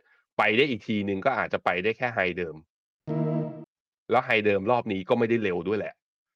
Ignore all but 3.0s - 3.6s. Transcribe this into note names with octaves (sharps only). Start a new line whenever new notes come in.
D#3 A#3 E4